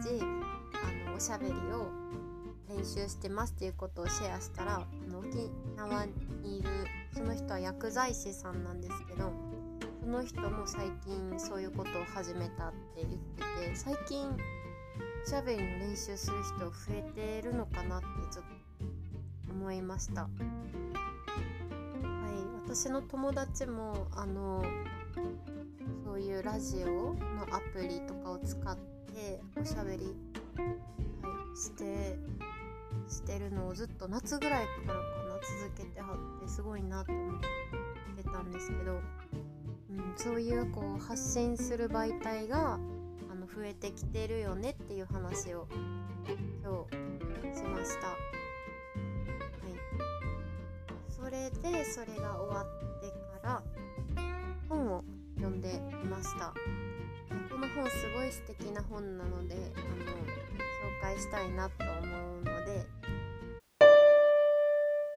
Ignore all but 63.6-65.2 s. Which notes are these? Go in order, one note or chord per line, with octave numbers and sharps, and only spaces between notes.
D5